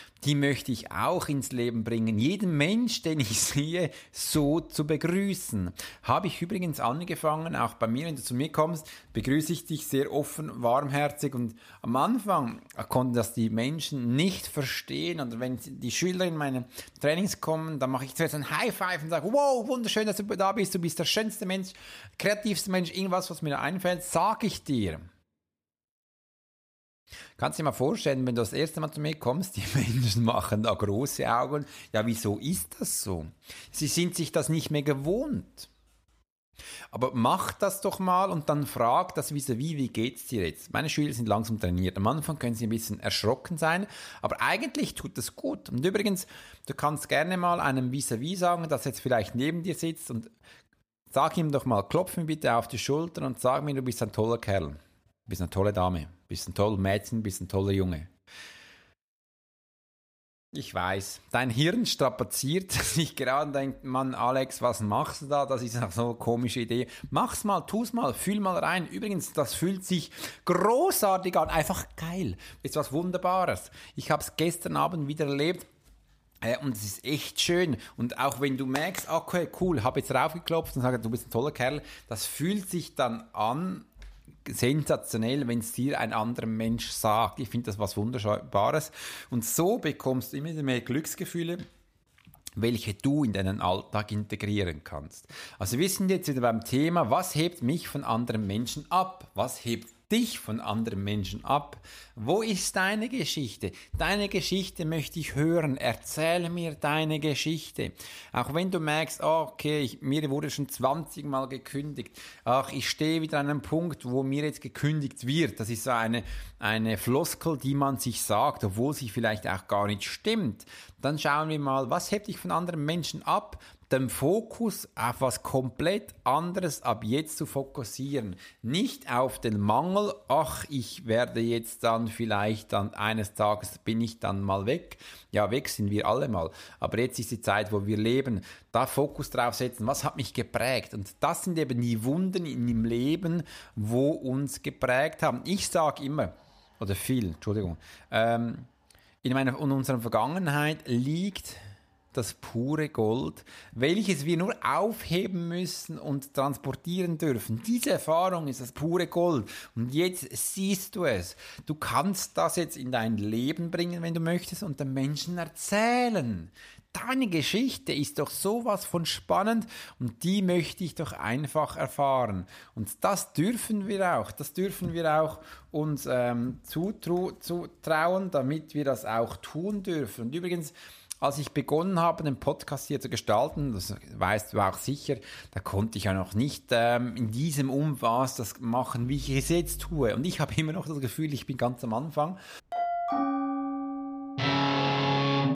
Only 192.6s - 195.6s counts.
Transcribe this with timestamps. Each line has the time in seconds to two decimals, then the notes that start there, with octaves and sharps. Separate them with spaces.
192.72 F5
193.08 C#4 G5 D6
194.38 C#3 E5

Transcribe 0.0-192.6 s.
die möchte ich auch ins Leben bringen. Jeden Mensch, den ich sehe, so zu begrüßen. Habe ich übrigens angefangen, auch bei mir, wenn du zu mir kommst, begrüße ich dich sehr offen, warmherzig und am Anfang konnten das die Menschen nicht verstehen und wenn die Schüler in meine Trainings kommen, dann mache ich zuerst ein High Five und sage, wow, wunderschön, dass du da bist, du bist der schönste Mensch, kreativste Mensch, irgendwas, was mir da einfällt, sage ich dir. Kannst du dir mal vorstellen, wenn du das erste Mal zu mir kommst, die Menschen machen da große Augen. Ja, wieso ist das so? Sie sind sich das nicht mehr gewohnt. Aber mach das doch mal und dann frag das vis wie, wie geht's dir jetzt? Meine Schüler sind langsam trainiert. Am Anfang können sie ein bisschen erschrocken sein, aber eigentlich tut das gut. Und übrigens, du kannst gerne mal einem vis vis sagen, das jetzt vielleicht neben dir sitzt und sag ihm doch mal, klopf mir bitte auf die Schulter und sag mir, du bist ein toller Kerl. Du bist eine tolle Dame, bist ein toller Mädchen, bist ein toller Junge. Ich weiß, dein Hirn strapaziert sich gerade und denkt, Mann, Alex, was machst du da? Das ist auch so eine komische Idee. Mach's mal, tu's mal, fühl mal rein. Übrigens, das fühlt sich großartig an, einfach geil. Ist was Wunderbares. Ich habe es gestern Abend wieder erlebt. Äh, und es ist echt schön. Und auch wenn du merkst, okay, cool, habe jetzt raufgeklopft und sage, du bist ein toller Kerl, das fühlt sich dann an, sensationell, wenn es dir ein anderer Mensch sagt. Ich finde das was Wunderbares. Und so bekommst du immer mehr Glücksgefühle welche du in deinen Alltag integrieren kannst. Also wir sind jetzt wieder beim Thema, was hebt mich von anderen Menschen ab? Was hebt dich von anderen Menschen ab? Wo ist deine Geschichte? Deine Geschichte möchte ich hören. Erzähle mir deine Geschichte. Auch wenn du merkst, oh, okay, ich, mir wurde schon 20 Mal gekündigt. Ach, ich stehe wieder an einem Punkt, wo mir jetzt gekündigt wird. Das ist so eine, eine Floskel, die man sich sagt, obwohl sie vielleicht auch gar nicht stimmt. Dann schauen wir mal, was hebt dich von anderen Menschen ab? den Fokus auf was komplett anderes ab jetzt zu fokussieren. Nicht auf den Mangel, ach, ich werde jetzt dann vielleicht dann eines Tages bin ich dann mal weg. Ja, weg sind wir alle mal. Aber jetzt ist die Zeit, wo wir leben. Da Fokus drauf setzen. Was hat mich geprägt? Und das sind eben die Wunden in dem Leben, wo uns geprägt haben. Ich sage immer, oder viel, Entschuldigung, ähm, in meiner, in unserer Vergangenheit liegt das pure Gold, welches wir nur aufheben müssen und transportieren dürfen. Diese Erfahrung ist das pure Gold. Und jetzt siehst du es. Du kannst das jetzt in dein Leben bringen, wenn du möchtest, und den Menschen erzählen. Deine Geschichte ist doch sowas von spannend und die möchte ich doch einfach erfahren. Und das dürfen wir auch, das dürfen wir auch uns ähm, zutrauen, damit wir das auch tun dürfen. Und übrigens, als ich begonnen habe, den Podcast hier zu gestalten, das weißt du auch sicher, da konnte ich ja noch nicht ähm, in diesem Umfass das machen, wie ich es jetzt tue. Und ich habe immer noch das Gefühl, ich bin ganz am Anfang.